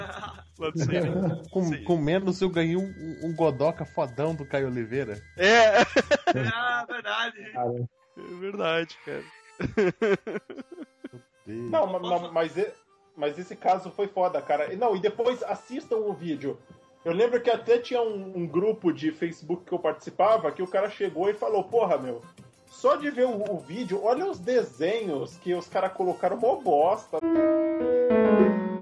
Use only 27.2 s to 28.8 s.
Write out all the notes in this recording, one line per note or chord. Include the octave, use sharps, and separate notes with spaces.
E4
D#4
B3
A3
G#3
F#3